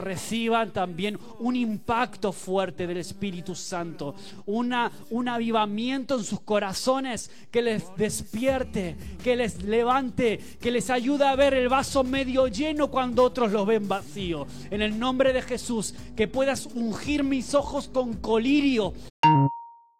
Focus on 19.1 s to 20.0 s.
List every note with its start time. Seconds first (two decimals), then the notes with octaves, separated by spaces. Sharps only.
19.23 D#3 A#5
19.35 C#3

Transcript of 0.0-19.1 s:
reciban también un impacto fuerte del Espíritu Santo, una, un avivamiento en sus corazones que les despierte, que les levante, que les ayude a ver el vaso medio lleno cuando otros lo ven vacío. En el nombre de Jesús, que puedas ungir mis ojos con colirio